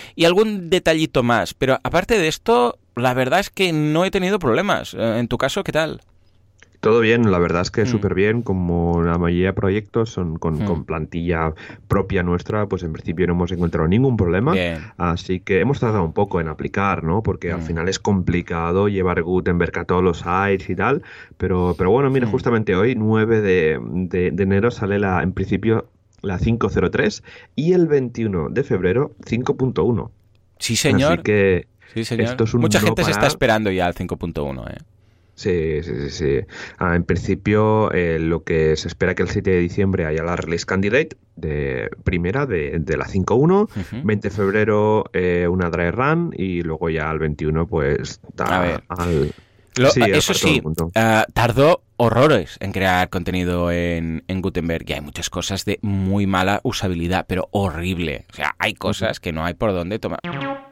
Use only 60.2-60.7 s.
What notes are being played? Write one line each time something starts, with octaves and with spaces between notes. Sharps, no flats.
F3
C#3
C#4